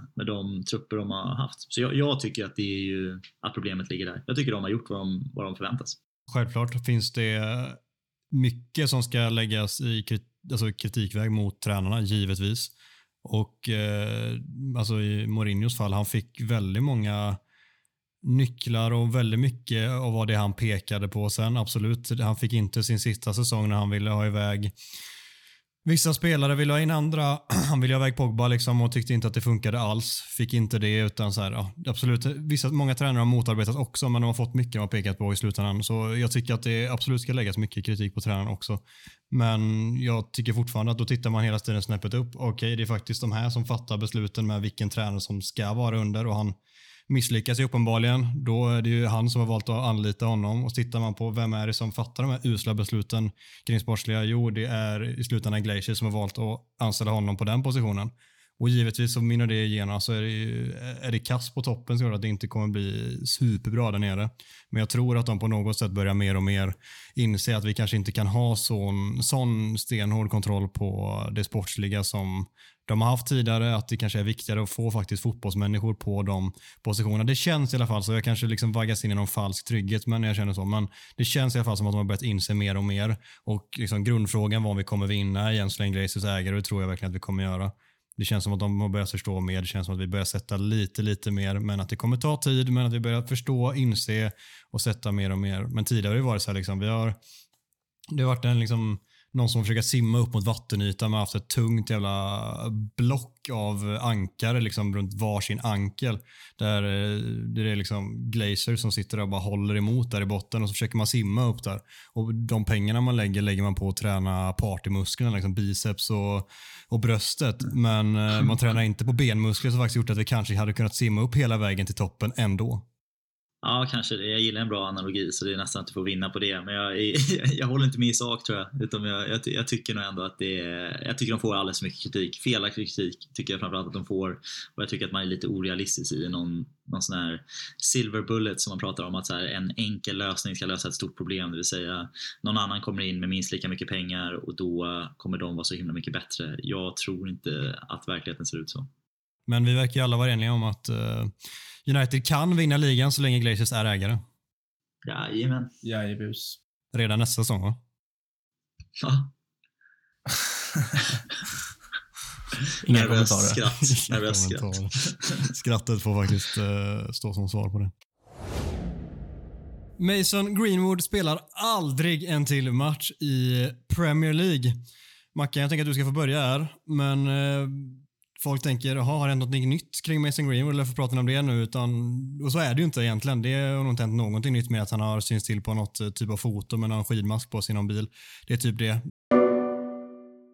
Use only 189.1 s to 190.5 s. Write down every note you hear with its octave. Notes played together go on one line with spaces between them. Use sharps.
B3 F#4 D5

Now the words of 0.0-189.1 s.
med de trupper de har haft. Så jag, jag, tycker att, det är ju, att problemet ligger där. Jag tycker de har gjort vad de, vad de förväntas. Självklart finns det mycket som ska läggas i alltså kritikväg mot tränarna, givetvis. Och eh, alltså i Mourinhos fall, han fick väldigt många nycklar och väldigt mycket av vad det han pekade på sen. Absolut, han fick inte sin sista säsong när han ville ha iväg Vissa spelare ville ha in andra. Han ville ha iväg Pogba liksom och tyckte inte att det funkade alls. Fick inte det utan så här, ja, absolut. Vissa, många tränare har motarbetat också men de har fått mycket de har pekat på i slutändan. Så jag tycker att det absolut ska läggas mycket kritik på tränaren också. Men jag tycker fortfarande att då tittar man hela tiden snäppet upp. Okej, okay, det är faktiskt de här som fattar besluten med vilken tränare som ska vara under och han misslyckas ju uppenbarligen. Då är det ju han som har valt att anlita honom. Och tittar man på vem är det som fattar de här usla besluten kring sportsliga? Jo, det är i slutändan Glacier som har valt att anställa honom på den positionen. Och givetvis så minner det igenom så är det, ju, är det kass på toppen så att det inte kommer bli superbra där nere. Men jag tror att de på något sätt börjar mer och mer inse att vi kanske inte kan ha sån, sån stenhård kontroll på det sportsliga som de har haft tidigare, att det kanske är viktigare att få faktiskt fotbollsmänniskor på de positionerna. Det känns i alla fall så. Jag kanske liksom vaggas in i någon falsk trygghet men jag känner så. Men det känns i alla fall som att de har börjat inse mer och mer. Och liksom grundfrågan var om vi kommer vinna igen så länge Glazers ägare och det tror jag verkligen att vi kommer göra. Det känns som att de har börjat förstå mer. Det känns som att vi börjar sätta lite, lite mer. Men att det kommer ta tid, men att vi börjar förstå, inse och sätta mer och mer. Men tidigare har det varit så här, liksom, vi har, det har varit en liksom, någon som försöker simma upp mot vattenytan med haft ett tungt jävla block av ankare liksom runt varsin ankel. Där, eh, det är liksom glazer som sitter där och bara håller emot där i botten och så försöker man simma upp där. Och De pengarna man lägger lägger man på att träna partymusklerna, liksom biceps och, och bröstet. Men eh, man tränar inte på benmuskler som faktiskt gjort att vi kanske hade kunnat simma upp hela vägen till toppen ändå. Ja, kanske det. Jag gillar en bra analogi så det är nästan att du får vinna på det. Men jag, jag, håller inte med i sak tror jag. Utan jag, jag, jag, tycker nog ändå att det är, Jag tycker de får alldeles för mycket kritik. Felaktig kritik tycker jag framförallt att de får. Och jag tycker att man är lite orealistisk i någon, någon sån här silver bullet som man pratar om. Att så här, en enkel lösning ska lösa ett stort problem. Det vill säga någon annan kommer in med minst lika mycket pengar och då kommer de vara så himla mycket bättre. Jag tror inte att verkligheten ser ut så. Men vi verkar ju alla vara eniga om att uh United kan vinna ligan så länge Glaciers är ägare. Jajamän. Jajebus. Redan nästa säsong va? Ja. Inga kommentarer. Skratt. Skratt. Skrattet får faktiskt uh, stå som svar på det. Mason Greenwood spelar aldrig en till match i Premier League. Mackan, jag tänker att du ska få börja här, men uh, folk tänker, jaha, har det hänt något nytt kring Mason Greenwood eller får prata om det nu? Utan, och så är det ju inte egentligen. Det har nog inte hänt någonting nytt med att han har synts till på något eh, typ av foto med någon skidmask på sin någon bil. Det är typ det.